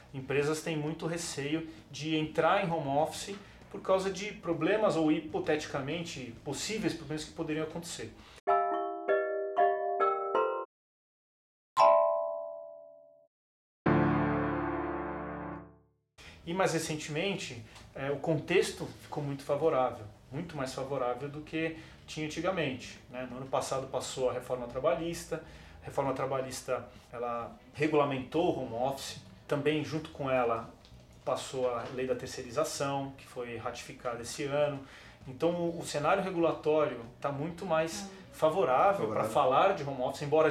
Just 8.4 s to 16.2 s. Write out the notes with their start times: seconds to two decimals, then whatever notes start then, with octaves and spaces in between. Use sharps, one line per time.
8.47 G4 D#5 F5 G#5 B5 E6
8.71 E4 C#6
9.08 G4 B4 D5 D#5
9.57 G4 D5 D#5 F5 B5 C#6
10.00 G4 A#4 D5 G5 E6
10.35 F4 A4 B4 C5 A#5 C6
11.77 D5 E5 G5 A5 B5 C6
13.86 D2 A2 D3 F3